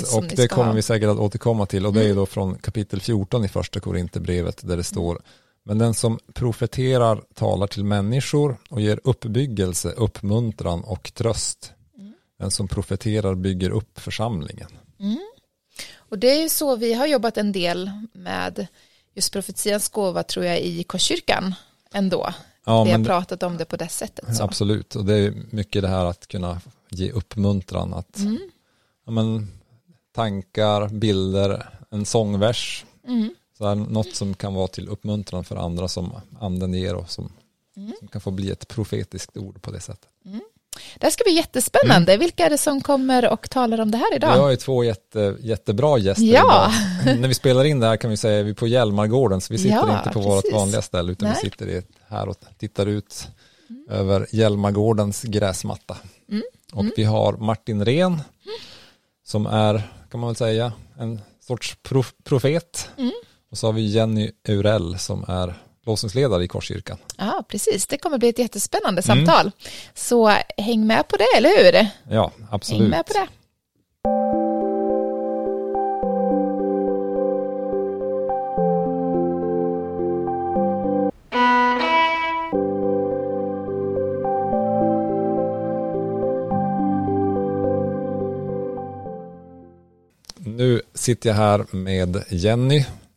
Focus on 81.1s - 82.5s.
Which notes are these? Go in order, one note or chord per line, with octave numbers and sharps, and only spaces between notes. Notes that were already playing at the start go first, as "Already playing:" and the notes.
B3
E4